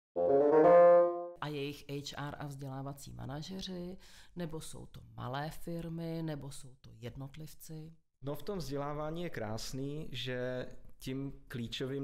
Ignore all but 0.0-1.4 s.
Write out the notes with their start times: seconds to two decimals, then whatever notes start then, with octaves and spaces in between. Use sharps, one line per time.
0.16 F2
0.28 C#3
0.40 D3
0.52 D#3
0.63 F3